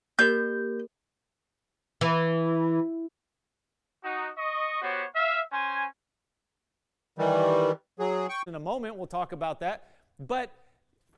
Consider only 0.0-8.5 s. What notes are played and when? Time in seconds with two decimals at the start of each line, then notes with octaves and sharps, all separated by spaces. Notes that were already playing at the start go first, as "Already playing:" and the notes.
0.19 A#3 G4 A#4 G6
2.01 E3
4.04 D#4 F#4
4.38 D#5 C#6
4.82 B3 F#4 G4 C5 C#5
5.15 E5 F5
5.52 C#4 C5 G#5
7.18 D#3 E3 G3
7.99 F#3 G#4
8.29 G5 C#6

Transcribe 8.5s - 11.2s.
in a moment. We'll talk about that. But